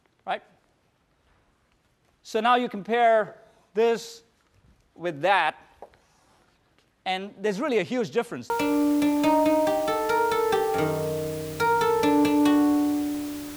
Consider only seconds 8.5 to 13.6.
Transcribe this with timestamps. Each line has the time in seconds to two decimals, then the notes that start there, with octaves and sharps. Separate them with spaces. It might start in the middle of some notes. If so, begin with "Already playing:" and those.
Already playing: A#4
8.59 D4
9.02 D4
9.23 D#4
9.45 D#4
9.67 G4
9.88 A4
10.09 A#4
10.31 A4
10.52 G4
10.74 F#2 D#3
11.60 A#4
11.81 A4
12.03 D4
12.25 D4
12.45 F#4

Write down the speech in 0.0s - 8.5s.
right? So now you compare this with that, and there's really a huge difference.